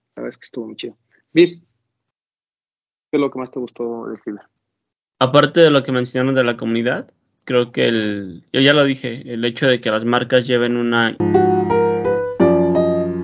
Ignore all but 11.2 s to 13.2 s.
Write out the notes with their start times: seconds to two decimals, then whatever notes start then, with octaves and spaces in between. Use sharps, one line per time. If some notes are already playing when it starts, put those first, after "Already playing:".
Already playing: G#2 F3
11.34 F#4
11.70 A#4
12.05 B4
12.40 F#2 F3 D5
12.75 D#5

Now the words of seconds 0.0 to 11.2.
La verdad es que estuvo muy chido. Viv, ¿qué es lo que más te gustó del Fever? Aparte de lo que mencionaron de la comunidad, creo que el, yo ya lo dije, el hecho de que las marcas lleven una